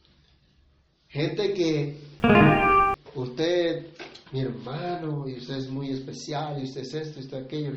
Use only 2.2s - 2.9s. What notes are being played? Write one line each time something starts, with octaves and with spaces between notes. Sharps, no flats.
A#3
G#3
F4
D#3
G4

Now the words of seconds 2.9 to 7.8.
usted mi hermano, y usted es muy especial, y usted es esto, y usted aquello, y